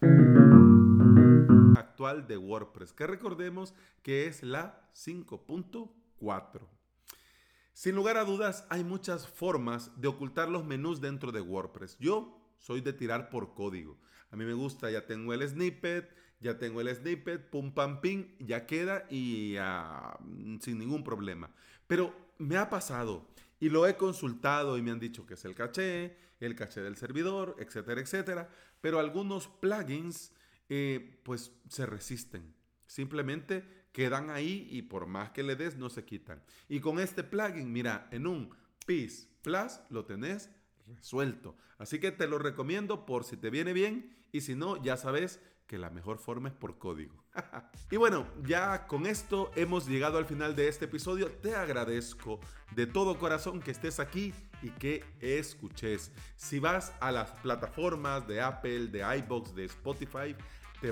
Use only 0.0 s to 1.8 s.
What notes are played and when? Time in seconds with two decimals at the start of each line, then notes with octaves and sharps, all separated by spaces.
0.02 C#3 E3
0.18 B2 D#3
0.35 A#2 C#3
0.52 G2 A#2
1.00 G#2 B2
1.16 B2 D#3
1.49 G#2 B2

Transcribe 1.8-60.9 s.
actual de WordPress, que recordemos que es la 5.4. Sin lugar a dudas, hay muchas formas de ocultar los menús dentro de WordPress. Yo soy de tirar por código. A mí me gusta, ya tengo el snippet, ya tengo el snippet, pum pam ping, ya queda y sin ningún problema. Pero me ha pasado y lo he consultado y me han dicho que es el caché, el caché del servidor, etcétera, etcétera. Pero algunos plugins eh, pues se resisten. Simplemente quedan ahí y por más que le des no se quitan. Y con este plugin, mira, en un PIS Plus lo tenés resuelto. Así que te lo recomiendo por si te viene bien y si no, ya sabes que la mejor forma es por código. y bueno, ya con esto hemos llegado al final de este episodio. Te agradezco de todo corazón que estés aquí y que escuches. Si vas a las plataformas de Apple, de iBox, de Spotify, te